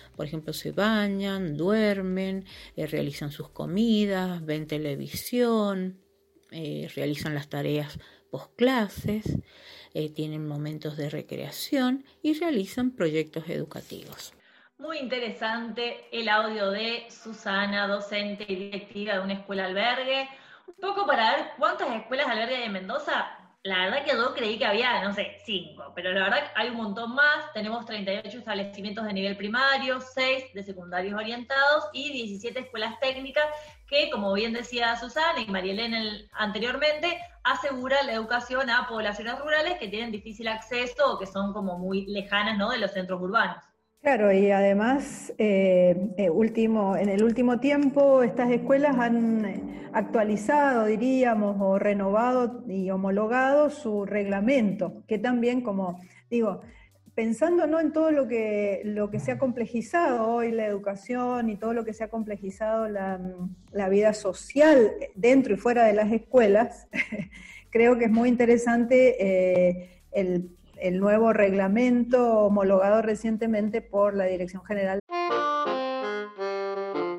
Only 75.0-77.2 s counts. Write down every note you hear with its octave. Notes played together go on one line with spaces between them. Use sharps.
F4
F3 A#3 D4
F3 G#3 C4
G#3
G3
G3
D3 F3